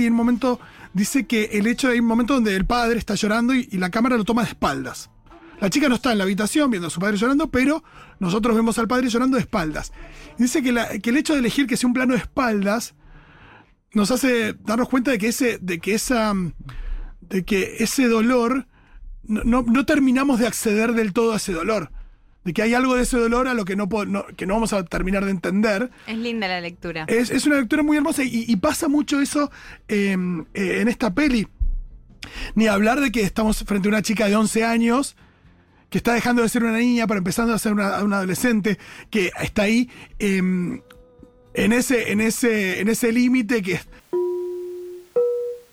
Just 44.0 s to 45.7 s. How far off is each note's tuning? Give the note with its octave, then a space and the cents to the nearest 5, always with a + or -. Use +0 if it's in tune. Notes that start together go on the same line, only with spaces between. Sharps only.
F4 +40
B4 -40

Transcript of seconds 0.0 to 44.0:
En un momento dice que el hecho de hay un momento donde el padre está llorando y, la cámara lo toma de espaldas. La chica no está en la habitación viendo a su padre llorando, pero nosotros vemos al padre llorando de espaldas. Dice que, que el hecho de elegir que sea un plano de espaldas nos hace darnos cuenta de que ese, de que esa, de que ese dolor no- no terminamos de acceder del todo a ese dolor. De que hay algo de ese dolor a lo que no, no- que no vamos a terminar de entender. Es linda la lectura. Es, es una lectura muy hermosa y, y pasa mucho eso eh, eh, en esta peli. Ni hablar de que estamos frente a una chica de 11 años que está dejando de ser una niña para empezando a ser una, una adolescente que está ahí eh, en ese, en ese, en ese límite que,